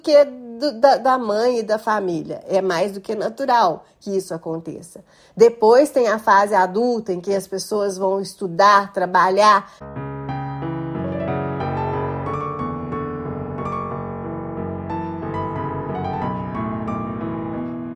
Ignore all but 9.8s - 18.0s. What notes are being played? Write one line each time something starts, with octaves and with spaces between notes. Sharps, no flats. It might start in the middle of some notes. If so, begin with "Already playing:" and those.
Already playing: C#2
C#3
C#3 G5
E3
F#2
C#5
D5
E5
C#3 F#5
F#1 G5
A5
C#3 B5
D3 C#6
D6
C#6
E2 C#6
D3 C#6
F#1
F#1 C#6
D6
C#6
F#1
E3
F#2
E3 A5
G1
B5
C#3 B5
F#2
F#5
G5
A5
B1 B5
A2 C#6
B1 D6
E3
B2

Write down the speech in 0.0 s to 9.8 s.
que do, da, da, mãe e da família. É mais do que natural que isso aconteça. Depois tem a fase adulta em que as pessoas vão estudar, trabalhar,